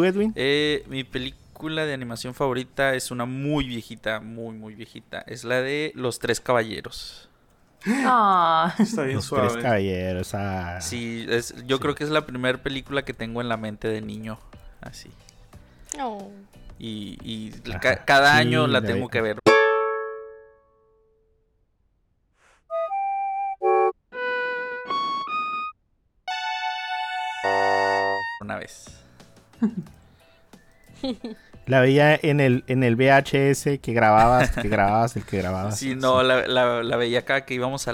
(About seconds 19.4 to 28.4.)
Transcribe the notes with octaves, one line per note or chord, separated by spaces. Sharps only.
A4 C#5 D6
E5 D#6
G5
F#4 A4 C#5 G5
B4
C#6
D#6
F#5 A5
G2 A#5